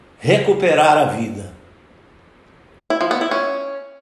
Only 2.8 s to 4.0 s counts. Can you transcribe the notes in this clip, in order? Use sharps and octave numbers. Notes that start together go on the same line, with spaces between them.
E4
F3
B3
E4
C#4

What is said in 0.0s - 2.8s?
recuperar a vida.